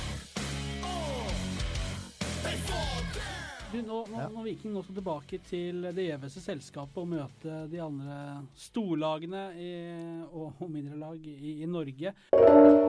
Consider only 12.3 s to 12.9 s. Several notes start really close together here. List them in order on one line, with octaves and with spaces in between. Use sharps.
C#5 A#4 E5 D4